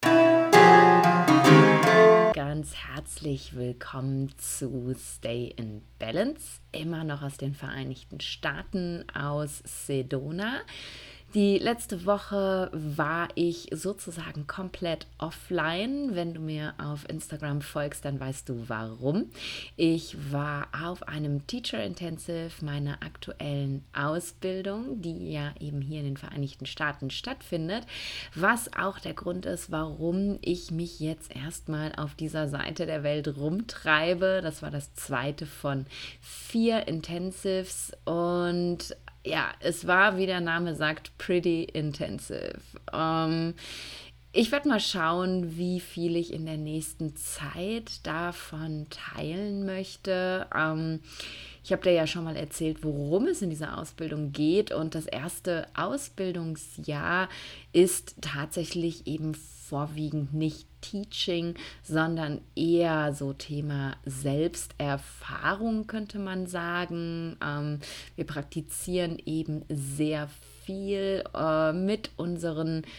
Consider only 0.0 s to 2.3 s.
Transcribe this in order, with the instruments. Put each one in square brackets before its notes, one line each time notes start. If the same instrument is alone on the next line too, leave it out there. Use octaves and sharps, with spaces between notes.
[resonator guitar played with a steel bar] B2 E4
B2 F3 F#3 G4 G#4
F3
C#3 D#4
D#3 G#3 C4 C#4 G4
F3 A3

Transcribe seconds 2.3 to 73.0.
ganz herzlich willkommen zu Stay in Balance, immer noch aus den Vereinigten Staaten, aus Sedona. Die letzte Woche war ich sozusagen komplett offline. Wenn du mir auf Instagram folgst, dann weißt du warum. Ich war auf einem Teacher Intensive meiner aktuellen Ausbildung, die ja eben hier in den Vereinigten Staaten stattfindet, was auch der Grund ist, warum ich mich jetzt erstmal auf dieser Seite der Welt rumtreibe. Das war das zweite von vier Intensives und ja, es war, wie der Name sagt, pretty intensive. Ähm, ich werde mal schauen, wie viel ich in der nächsten Zeit davon teilen möchte. Ähm, ich habe dir ja schon mal erzählt, worum es in dieser Ausbildung geht. Und das erste Ausbildungsjahr ist tatsächlich eben vorwiegend nicht Teaching, sondern eher so Thema Selbsterfahrung, könnte man sagen. Ähm, wir praktizieren eben sehr viel äh, mit unseren